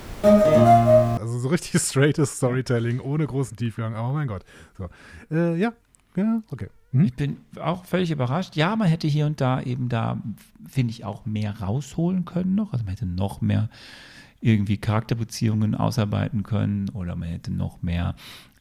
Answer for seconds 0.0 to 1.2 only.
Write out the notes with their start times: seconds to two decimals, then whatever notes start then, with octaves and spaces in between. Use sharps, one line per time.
0.24 G#3 D#5
0.38 D#5
0.45 D#3
0.52 D#5
0.54 A#2
0.65 F5
0.86 D#5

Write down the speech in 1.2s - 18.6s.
Also so richtig straightes Storytelling, ohne großen Tiefgang. Oh mein Gott. So. Äh, ja, ja, okay. Hm? Ich bin auch völlig überrascht. Ja, man hätte hier und da eben da, finde ich, auch mehr rausholen können noch. Also man hätte noch mehr irgendwie Charakterbeziehungen ausarbeiten können oder man hätte noch mehr